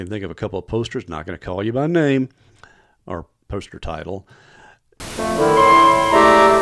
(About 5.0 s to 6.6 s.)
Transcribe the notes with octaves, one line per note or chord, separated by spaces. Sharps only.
F2 A3
D3 D#3 E4
A2 C6
G#3 A3 G4 D5 E5 A#5